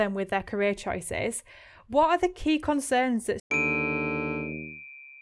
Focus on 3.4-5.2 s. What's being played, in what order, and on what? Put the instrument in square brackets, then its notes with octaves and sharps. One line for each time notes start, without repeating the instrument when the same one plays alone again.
[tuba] D#2 [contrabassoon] D3 [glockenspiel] D7 D#7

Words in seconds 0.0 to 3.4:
them with their career choices. What are the key concerns that